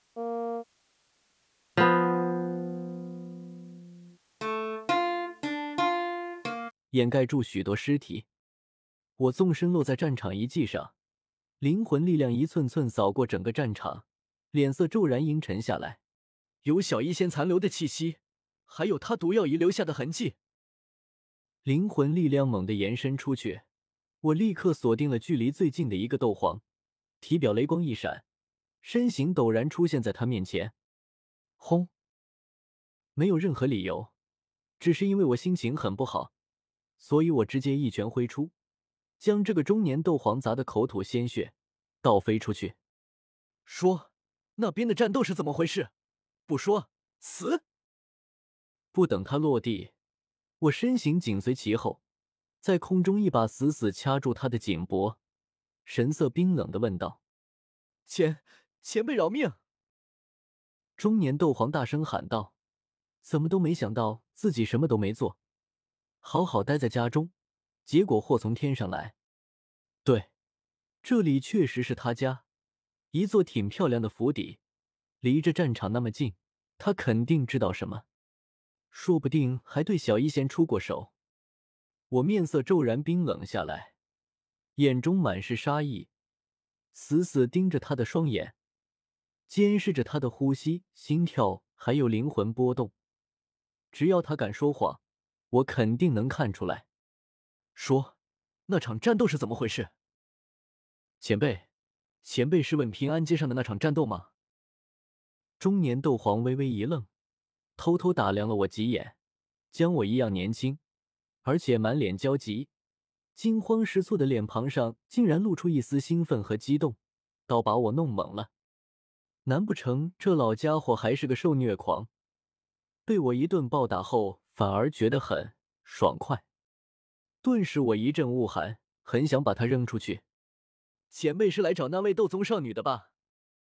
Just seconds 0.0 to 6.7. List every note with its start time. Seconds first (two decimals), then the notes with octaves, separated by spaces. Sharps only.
0.17 A#3
1.77 F3 B3
4.41 A3
4.89 F4
5.43 D4
5.78 F4
6.45 A#3